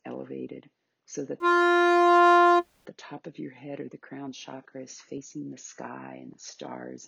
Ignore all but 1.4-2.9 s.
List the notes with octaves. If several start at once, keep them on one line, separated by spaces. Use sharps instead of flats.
F4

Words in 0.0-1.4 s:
elevated so that